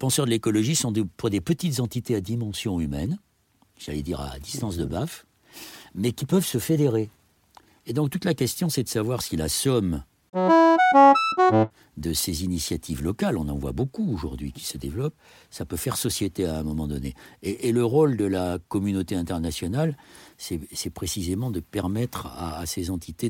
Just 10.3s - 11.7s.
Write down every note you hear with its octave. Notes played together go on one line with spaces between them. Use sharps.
F#3
E4
F#5
C#4
E6
F#4
A2